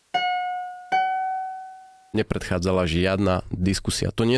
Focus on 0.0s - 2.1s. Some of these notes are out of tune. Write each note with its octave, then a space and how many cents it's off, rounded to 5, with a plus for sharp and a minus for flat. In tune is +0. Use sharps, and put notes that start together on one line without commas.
F#5 -35
F#5 +35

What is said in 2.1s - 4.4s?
nepredchádzala žiadna diskusia. To nie